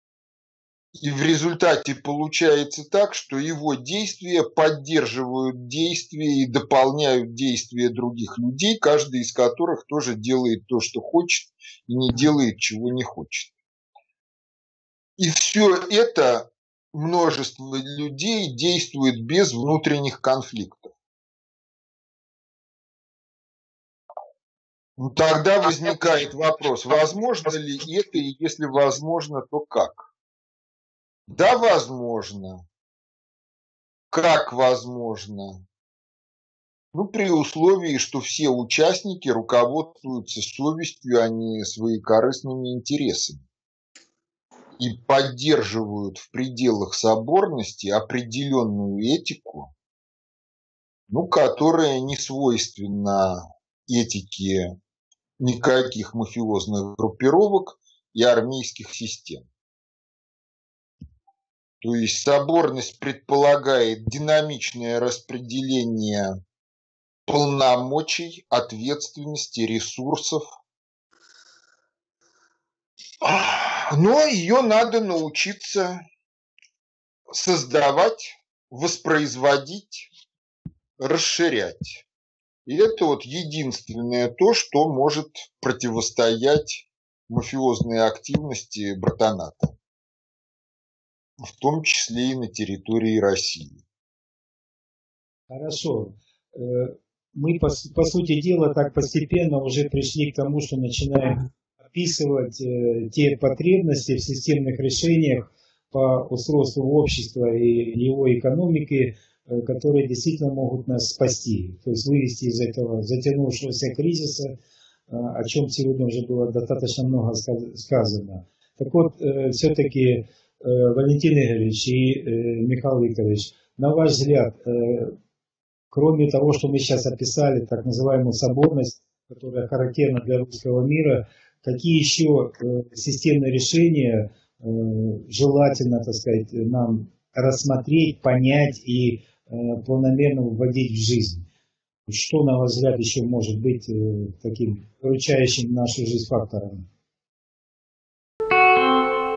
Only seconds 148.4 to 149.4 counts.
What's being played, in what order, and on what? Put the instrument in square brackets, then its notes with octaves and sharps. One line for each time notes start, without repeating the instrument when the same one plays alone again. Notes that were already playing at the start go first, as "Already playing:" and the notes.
Already playing: [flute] A4
[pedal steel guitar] F#4
C4